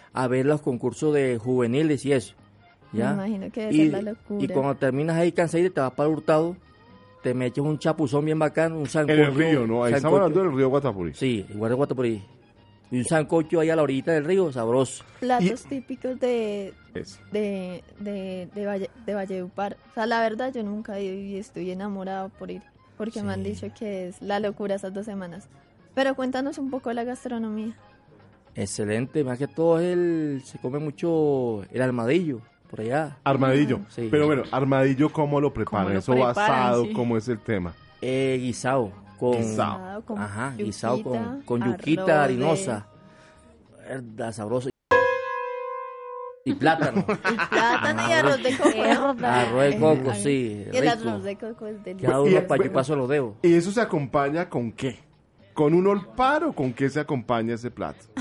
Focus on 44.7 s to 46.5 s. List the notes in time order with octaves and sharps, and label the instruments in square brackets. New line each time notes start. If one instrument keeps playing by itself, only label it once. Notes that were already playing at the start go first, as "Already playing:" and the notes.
[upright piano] B4 C5 C6 G#6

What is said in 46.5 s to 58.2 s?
Y plátano. Plátano y arroz de coco. Arroz de coco, sí. Y el rico. arroz de coco es delicioso. Cada Y- uno para chuparse los dedos. ¿Y eso se acompaña con qué? ¿Con un olpar o con qué se acompaña ese plato?